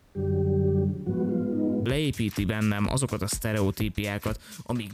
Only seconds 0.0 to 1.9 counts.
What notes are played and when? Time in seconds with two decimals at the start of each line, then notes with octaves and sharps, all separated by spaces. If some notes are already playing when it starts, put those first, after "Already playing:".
0.15 F#2 D3 F#3 G3 G4
1.06 G#2 F3 F#3 G#3 B3 F#4
1.29 F3 F4
1.52 D#4
1.67 F4